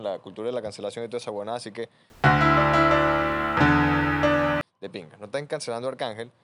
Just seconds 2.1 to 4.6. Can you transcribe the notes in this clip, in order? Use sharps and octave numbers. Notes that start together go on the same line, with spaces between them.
D2 D3 F#4
E4
D4
E4
D4
E2 D3
D4